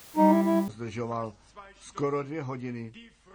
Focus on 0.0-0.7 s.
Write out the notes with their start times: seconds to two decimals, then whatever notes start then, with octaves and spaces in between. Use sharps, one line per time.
0.16 G3 D#4
0.30 E4
0.45 E4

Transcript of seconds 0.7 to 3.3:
zdržoval. Skoro dvě hodiny.